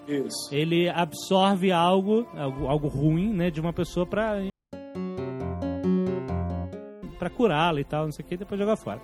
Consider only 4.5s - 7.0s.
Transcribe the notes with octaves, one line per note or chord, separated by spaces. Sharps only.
C#4
F#3
C3
F2
C#4
F#3
C3
F2
C#4
G#3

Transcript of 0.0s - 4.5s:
Isso. Ele absorve algo, algo, algo ruim, né, de uma pessoa pra,